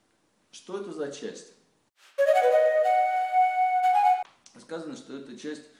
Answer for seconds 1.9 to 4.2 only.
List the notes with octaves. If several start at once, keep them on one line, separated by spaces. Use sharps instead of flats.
C#5
D#5
F#5
B4
D#5
F#5
F#5
G#5
F#5